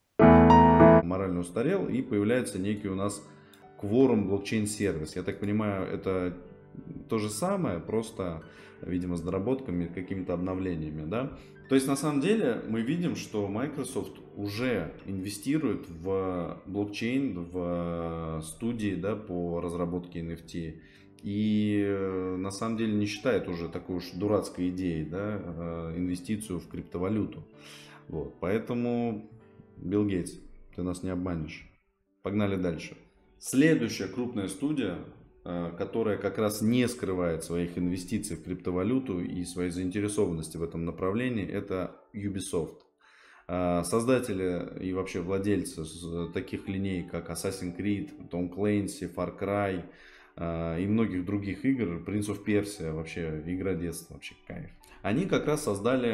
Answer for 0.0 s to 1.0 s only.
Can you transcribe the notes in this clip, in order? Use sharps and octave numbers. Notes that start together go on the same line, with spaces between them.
E2 E3 A3
A#5
E3 A3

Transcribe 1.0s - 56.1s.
морально устарел, и появляется некий у нас Quorum блокчейн-сервис. Я так понимаю, это то же самое, просто, видимо, с доработками, какими-то обновлениями, да. То есть, на самом деле, мы видим, что Microsoft уже инвестирует в блокчейн, в студии, да, по разработке NFT. И на самом деле не считает уже такой уж дурацкой идеей, да, э, инвестицию в криптовалюту. Вот, поэтому, Билл Гейтс, ты нас не обманешь. Погнали дальше. Следующая крупная студия, Э, которая как раз не скрывает своих инвестиций в криптовалюту и своей заинтересованности в этом направлении, это Ubisoft. Э, создатели и вообще владельцы таких линей, как Assassin's Creed, Tom Clancy, Far Cry, и многих других игр, Prince of Persia, вообще игра детства, вообще кайф. Они как раз создали